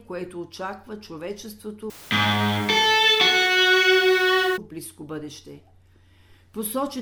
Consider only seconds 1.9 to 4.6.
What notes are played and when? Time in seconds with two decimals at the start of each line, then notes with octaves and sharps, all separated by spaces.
2.12 G#2
2.70 A4
3.21 F#4